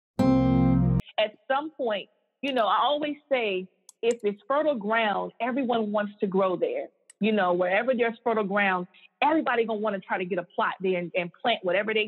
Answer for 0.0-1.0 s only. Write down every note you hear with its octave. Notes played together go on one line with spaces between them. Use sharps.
C2 C3 F3 A#3 C4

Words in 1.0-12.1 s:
at some point, you know, I always say if it's fertile ground, everyone wants to grow there. You know, wherever there's fertile ground, everybody gonna want to try to get a plot there and, and plant whatever they